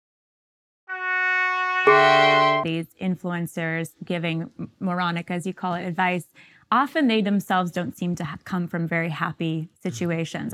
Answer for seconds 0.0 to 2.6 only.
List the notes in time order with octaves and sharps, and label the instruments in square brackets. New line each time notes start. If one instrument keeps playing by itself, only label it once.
[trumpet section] F#4
[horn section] D3 C6 [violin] G4 E5 [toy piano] G#4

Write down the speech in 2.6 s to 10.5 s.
these influencers giving moronic, as you call it, advice often they themselves don't seem to come from very happy situations.